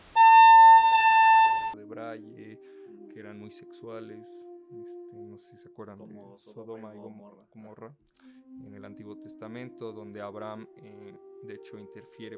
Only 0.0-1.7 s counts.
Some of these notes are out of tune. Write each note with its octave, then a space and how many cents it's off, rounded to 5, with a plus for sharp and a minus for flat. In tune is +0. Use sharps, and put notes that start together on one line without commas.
A5 +40
A5 +20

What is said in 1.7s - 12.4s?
de braille, que eran muy sexuales. Este, no sé si se acuerdan de Sodoma y Gomorra, en el Antiguo Testamento, donde Abraham eh, de hecho interfiere